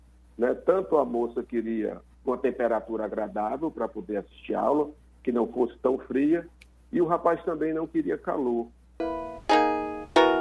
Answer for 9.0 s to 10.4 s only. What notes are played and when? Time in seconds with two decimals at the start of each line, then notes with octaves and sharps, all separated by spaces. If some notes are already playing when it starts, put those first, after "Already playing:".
Already playing: A#3 E4 B4
9.49 A#3 D#4 G#4
10.16 E3 B3 F#4 A#4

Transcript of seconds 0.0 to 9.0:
Né? Tanto a moça queria uma temperatura agradável para poder assistir a aula, que não fosse tão fria, e o rapaz também não queria calor.